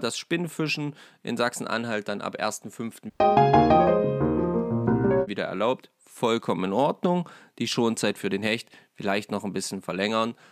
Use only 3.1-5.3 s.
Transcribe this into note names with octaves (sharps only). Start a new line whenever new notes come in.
G#3 D#5 G5
C#3 F5 G#5
D#2 F5 G#5
F3 D#5 G5
C#5
G#3 C5 D#5
C#3
D#2
F3
A#3
A#2
C2
G3
C#5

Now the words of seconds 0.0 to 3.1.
Das Spinnfischen in Sachsen-Anhalt dann ab 1.5.